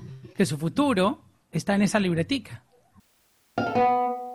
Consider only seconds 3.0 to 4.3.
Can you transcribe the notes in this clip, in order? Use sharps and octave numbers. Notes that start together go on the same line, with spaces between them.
F5
A4
B3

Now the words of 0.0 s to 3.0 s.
que su futuro está en esa libretica.